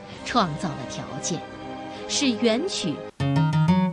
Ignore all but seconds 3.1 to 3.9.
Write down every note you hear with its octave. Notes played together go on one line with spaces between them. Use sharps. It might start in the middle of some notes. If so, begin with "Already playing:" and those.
C#3
D#3
D#3
F#3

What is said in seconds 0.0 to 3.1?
创造了条件，使元曲